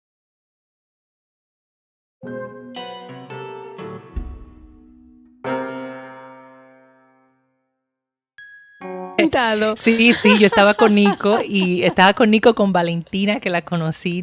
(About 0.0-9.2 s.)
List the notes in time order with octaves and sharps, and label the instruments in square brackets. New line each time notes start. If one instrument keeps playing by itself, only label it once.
[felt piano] B2 G#3 G6 [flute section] C5
[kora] F#3 B3 C5 [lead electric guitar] B4 F#5
[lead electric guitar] C3 [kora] C#5
[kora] C3 A#3 E5 [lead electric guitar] A4
[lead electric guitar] D2 F#3 [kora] A2 A4 E5
[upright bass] B3 D#4
[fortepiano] C3 C4 A#4
[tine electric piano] G#6
[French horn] F#3 [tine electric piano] C#4 G5 C#6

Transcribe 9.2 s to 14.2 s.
sentado. Sí, sí, yo estaba con Nico y estaba con Nico con Valentina, que la conocí